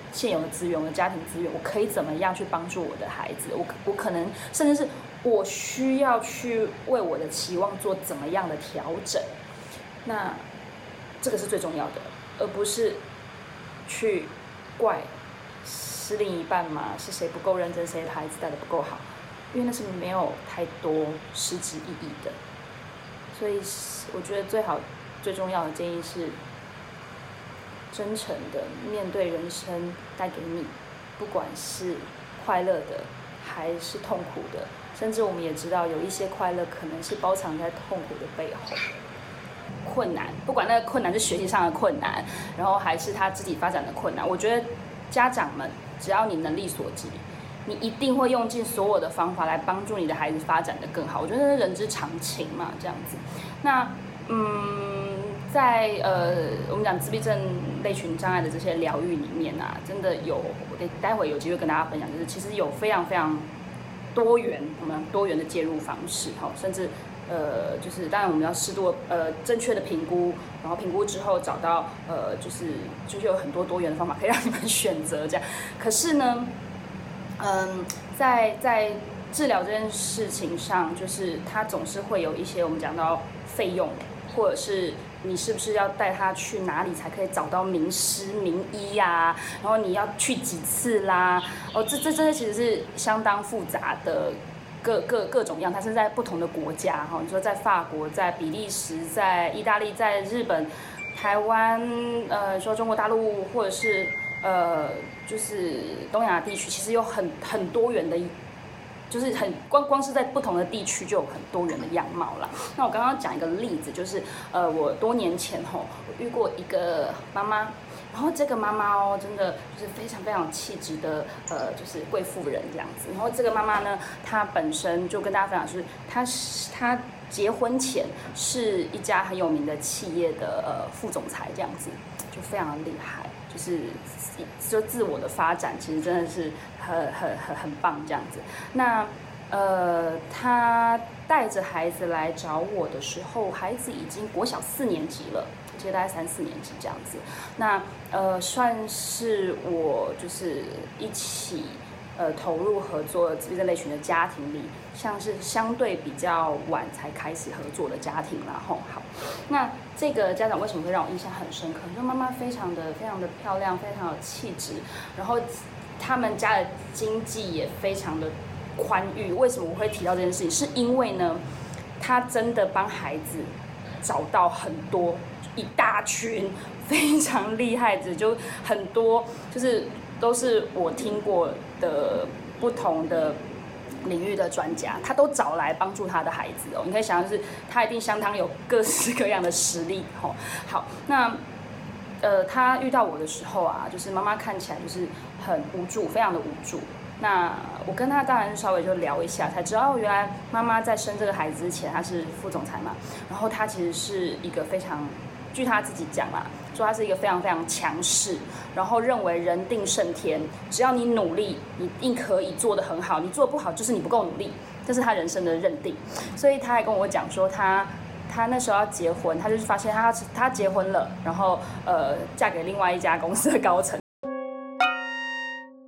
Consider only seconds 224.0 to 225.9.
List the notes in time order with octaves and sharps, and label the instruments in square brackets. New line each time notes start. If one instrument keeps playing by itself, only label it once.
[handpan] C4 C#5
[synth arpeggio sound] F#5 D#6 [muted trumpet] A#5 [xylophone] F6 D#7 F#7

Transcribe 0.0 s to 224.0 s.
现有的资源，我的家庭资源，我可以怎么样去帮助我的孩子？我我可能甚至是我需要去为我的期望做怎么样的调整？那这个是最重要的，而不是去怪是另一半嘛？是谁不够认真？谁的孩子带的不够好？因为那是没有太多实质意义的，所以我觉得最好、最重要的建议是真诚的面对人生带给你，不管是快乐的还是痛苦的，甚至我们也知道有一些快乐可能是包藏在痛苦的背后。困难，不管那个困难是学习上的困难，然后还是他自己发展的困难，我觉得家长们只要你能力所及。你一定会用尽所有的方法来帮助你的孩子发展的更好，我觉得那是人之常情嘛，这样子。那嗯，在呃我们讲自闭症类群障碍的这些疗愈里面啊，真的有，我待会有机会跟大家分享，就是其实有非常非常多元，我们多元的介入方式，哈，甚至呃就是当然我们要适度呃正确的评估，然后评估之后找到呃就是就是有很多多元的方法可以让你们选择这样。可是呢？嗯，在在治疗这件事情上，就是它总是会有一些我们讲到费用，或者是你是不是要带他去哪里才可以找到名师名医呀？然后你要去几次啦？哦，这这这些其实是相当复杂的各各各种样，它是在不同的国家哈。你说在法国、在比利时、在意大利、在日本。台湾，呃，说中国大陆或者是呃，就是东亚地区，其实有很很多元的。就是很光光是在不同的地区就有很多元的样貌了。那我刚刚讲一个例子，就是呃，我多年前吼，我遇过一个妈妈，然后这个妈妈哦，真的就是非常非常气质的，呃，就是贵妇人这样子。然后这个妈妈呢，她本身就跟大家分享，就是她是她结婚前是一家很有名的企业的呃副总裁这样子，就非常厉害。就是就自我的发展，其实真的是很很很很棒这样子。那呃，他带着孩子来找我的时候，孩子已经国小四年级了，其实大概三四年级这样子。那呃，算是我就是一起。呃，投入合作这类群的家庭里，像是相对比较晚才开始合作的家庭然后好，那这个家长为什么会让我印象很深刻？说妈妈非常的非常的漂亮，非常有气质，然后他们家的经济也非常的宽裕。为什么我会提到这件事情？是因为呢，他真的帮孩子找到很多一大群非常厉害的，就很多就是。都是我听过的不同的领域的专家，他都找来帮助他的孩子哦。你可以想象是，他一定相当有各式各样的实力哦。好，那呃，他遇到我的时候啊，就是妈妈看起来就是很无助，非常的无助。那我跟他当然稍微就聊一下，才知道原来妈妈在生这个孩子之前，她是副总裁嘛。然后她其实是一个非常。据他自己讲啦，说他是一个非常非常强势，然后认为人定胜天，只要你努力，你一定可以做得很好。你做不好，就是你不够努力，这是他人生的认定。所以他还跟我讲说他。她那时候要结婚，她就是发现她她结婚了，然后呃嫁给另外一家公司的高层。